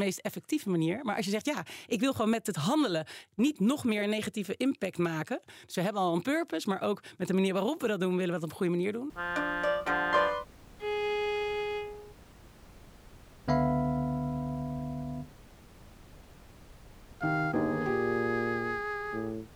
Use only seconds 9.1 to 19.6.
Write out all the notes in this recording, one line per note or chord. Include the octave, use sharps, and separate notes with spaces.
F3
D4
D5
D3 F3 G3
B4 D5 C6
G#4
C#2 D3 B3 E5 F5 B5
C3 D#3 F5
G1 D#2 D#3 A#3 G#4
A#2 G4
A2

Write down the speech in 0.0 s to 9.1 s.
meest effectieve manier. Maar als je zegt, ja, ik wil gewoon met het handelen niet nog meer een negatieve impact maken. Dus we hebben al een purpose, maar ook met de manier waarop we dat doen, willen we dat op een goede manier doen.